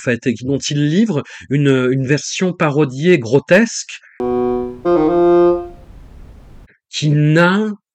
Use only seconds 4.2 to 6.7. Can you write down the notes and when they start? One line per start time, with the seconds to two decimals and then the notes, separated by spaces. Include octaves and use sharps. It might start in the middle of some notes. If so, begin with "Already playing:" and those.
Already playing: B2
4.85 F3
4.96 D#3
5.08 F3